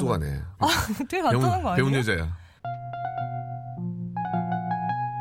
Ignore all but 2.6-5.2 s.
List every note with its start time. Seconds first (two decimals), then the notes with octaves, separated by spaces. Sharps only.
2.64 B2 F5
2.93 F5
3.05 F#5
3.18 B2 F5
3.77 A#2 F3
4.17 G#5
4.25 F#5
4.33 A#2 F3 F5
4.52 F#5
4.71 G#5
4.89 B2 G#5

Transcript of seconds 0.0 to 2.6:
똑똑하네. 아, 되게 간단한 거 배운, 아니에요? 배운 여자야.